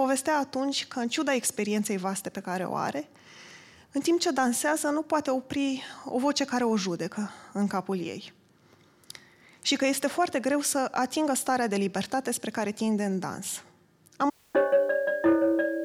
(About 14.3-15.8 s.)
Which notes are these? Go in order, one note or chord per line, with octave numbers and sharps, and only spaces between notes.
D4 G4 C5 C#5 D#5
C#5
D5
D5
E4 A4 C5 C#5 D#5
C#5
D5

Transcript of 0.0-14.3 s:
povestea atunci că, în ciuda experienței vaste pe care o are, în timp ce dansează, nu poate opri o voce care o judecă în capul ei. Și că este foarte greu să atingă starea de libertate spre care tinde în dans. Am